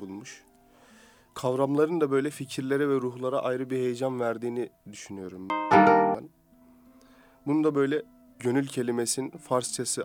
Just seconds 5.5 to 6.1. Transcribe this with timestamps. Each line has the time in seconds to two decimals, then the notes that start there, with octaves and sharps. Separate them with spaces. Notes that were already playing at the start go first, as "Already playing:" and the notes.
Already playing: D#4 C5
5.71 D#3 G3 A#3 D4 A4
5.87 A#4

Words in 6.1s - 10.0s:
ben. Bunu da böyle gönül kelimesinin Farsçası,